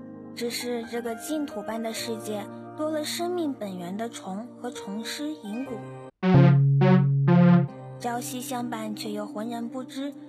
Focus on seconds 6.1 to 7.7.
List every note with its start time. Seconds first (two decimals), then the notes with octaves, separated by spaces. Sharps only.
6.23 F#3
6.34 C#3 F3
6.81 F#3
7.27 F3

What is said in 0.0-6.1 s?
只是这个净土般的世界，多了生命本源的虫和虫师银谷，